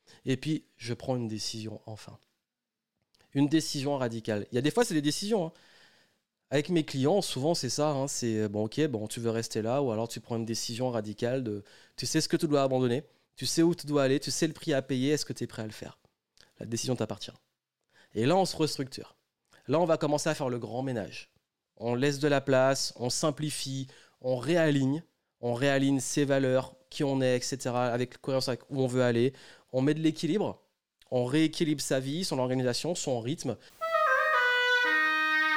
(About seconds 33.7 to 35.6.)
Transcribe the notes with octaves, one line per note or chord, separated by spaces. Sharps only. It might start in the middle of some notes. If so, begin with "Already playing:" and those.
E5
D#5
C5
D#5
B4
D#4